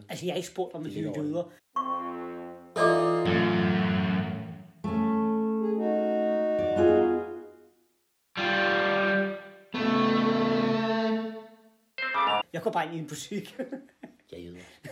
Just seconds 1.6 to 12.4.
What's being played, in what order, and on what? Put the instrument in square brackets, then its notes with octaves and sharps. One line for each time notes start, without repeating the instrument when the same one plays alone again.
[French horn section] F2 C4 [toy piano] C#6
[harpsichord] E3 D#4 [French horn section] F4 [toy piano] A4 D5 D6
[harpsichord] A1 [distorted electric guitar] F#2
[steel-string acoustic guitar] A3 C#4
[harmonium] G#4
D#4 F#4
[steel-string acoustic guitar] D5
B3 F4 G#4
[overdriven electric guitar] G3 F4
[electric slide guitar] C#3 B3 [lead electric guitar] A3
[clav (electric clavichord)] C4 C5
[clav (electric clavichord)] C#3 A3 [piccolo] D6
[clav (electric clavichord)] G#2 [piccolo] F7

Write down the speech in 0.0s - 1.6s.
Altså, jeg har ikke spurgt om Det er er jøder.